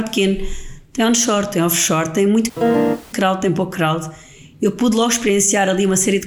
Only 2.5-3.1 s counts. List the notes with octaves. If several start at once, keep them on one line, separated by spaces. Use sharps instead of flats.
G#2 D#3 E3 A#3 D4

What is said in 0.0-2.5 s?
pequeno, tem onshore, tem offshore, tem muito